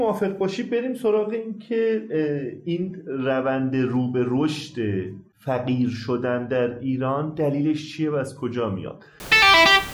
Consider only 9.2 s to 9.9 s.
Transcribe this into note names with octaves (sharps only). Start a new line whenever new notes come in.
A4
G4
E4
G4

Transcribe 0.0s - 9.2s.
موافق باشی بریم سراغ این که این روند رو به رشد فقیر شدن در ایران دلیلش چیه و از کجا میاد؟